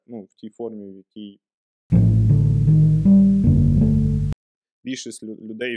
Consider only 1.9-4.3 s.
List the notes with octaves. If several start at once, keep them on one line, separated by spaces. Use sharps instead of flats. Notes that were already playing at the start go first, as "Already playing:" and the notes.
A1 A2 F3
D3
D#3
G3
G1 F2 D3 A#3
G3
A3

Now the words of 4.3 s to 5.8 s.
більшість людей